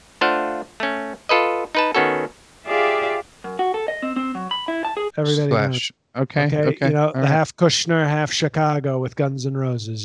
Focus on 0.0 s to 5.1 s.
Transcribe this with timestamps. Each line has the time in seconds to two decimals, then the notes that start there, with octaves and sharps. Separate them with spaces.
0.21 A3 D4 F4 C5 F5 F#5
0.80 A3 C#4
1.29 F4 A4 B4 D#5
1.75 D#4 B4 A5
1.95 D#3 B3 C#4 F#4 A4
2.65 F4 G4 G#4 D5 E5 F5
3.44 F#2
3.59 F#4
3.74 A4
3.88 D#5
4.02 C4
4.16 C4
4.35 F#3
4.51 B5
4.68 E4
4.85 A5
4.97 G#4